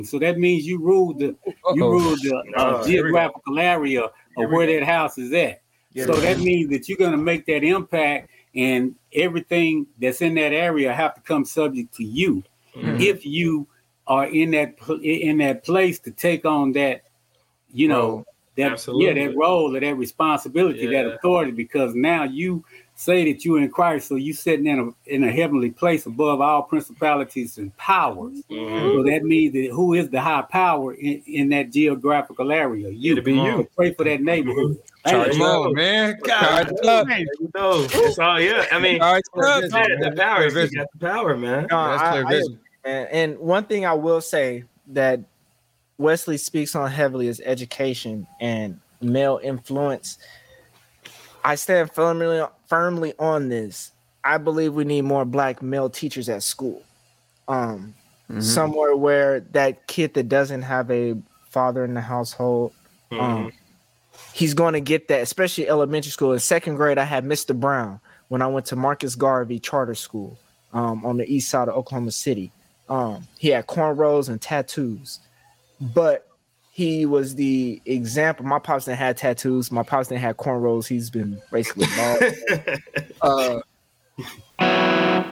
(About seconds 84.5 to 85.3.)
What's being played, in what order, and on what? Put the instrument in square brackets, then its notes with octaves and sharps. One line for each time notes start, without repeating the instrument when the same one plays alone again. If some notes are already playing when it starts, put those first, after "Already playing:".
[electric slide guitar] F#3 B3 E4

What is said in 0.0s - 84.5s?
So that means you rule the you Uh-oh. rule the uh, Oh, here we go. geographical area of where go. that house is at. Yeah, so yeah. that means that you're gonna make that impact, and everything that's in that area have to come subject to you Mhm. if you are in that pl- in that place to take on that, you know, Role. that Absolutely. yeah, that role or that responsibility, that authority, because now you say that you're in Christ, so you sitting in a in a heavenly place above all principalities and powers. Mhm. So that means that who is the high power in, in that geographical area? You It'll be So you. pray for that neighborhood. Charge Come on, man. God. Charge up. There you go. It's all yeah. I mean, Charge up. yeah, the power. Clear You got the power, man. no, That's I- clear I- vision. And, and one thing I will say that Wesley speaks on heavily is education and male influence. I stand firmly firmly on this. I believe we need more black male teachers at school. Um, Mhm. somewhere where that kid that doesn't have a father in the household, Mhm. um, he's going to get that, especially elementary school. In second grade, I had Mr. Brown when I went to Marcus Garvey Charter School um, on the east side of Oklahoma City. Um, he had cornrows and tattoos, but he was the example. My pops didn't have tattoos. My pops didn't have cornrows. He's been basically bald. uh,